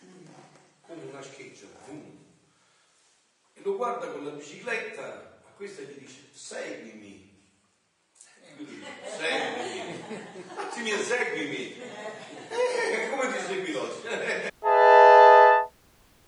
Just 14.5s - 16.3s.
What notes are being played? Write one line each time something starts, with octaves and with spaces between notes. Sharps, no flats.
G#4 B4 D#5 E5 A5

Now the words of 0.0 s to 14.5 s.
come una scheggia, e lo guarda con la bicicletta, a questa gli dice seguimi. Seguimi, sì, mia, seguimi. Eh, come ti segui oggi?